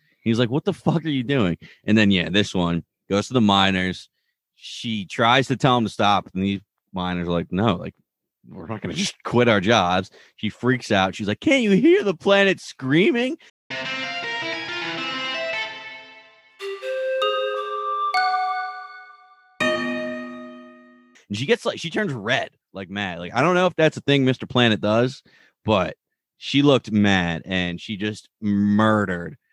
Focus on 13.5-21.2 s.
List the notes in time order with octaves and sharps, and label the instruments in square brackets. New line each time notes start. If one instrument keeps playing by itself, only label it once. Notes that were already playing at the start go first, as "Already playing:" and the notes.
[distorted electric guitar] C3
C4
F5
A#4
E4
G#5
F4
E3
C4
C4
E5
A4
[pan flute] G4
C5
[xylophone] G#4 D#6
[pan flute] D6
[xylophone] F#5 F#6
[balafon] B3 F4 [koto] D#5